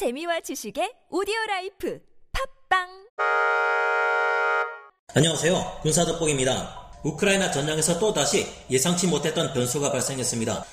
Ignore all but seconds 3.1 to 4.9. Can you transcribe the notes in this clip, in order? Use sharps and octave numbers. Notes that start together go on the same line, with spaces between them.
G#4 A#4 C#5 D#5 F#5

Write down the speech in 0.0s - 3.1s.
재미와 지식의 오디오 라이프 팟빵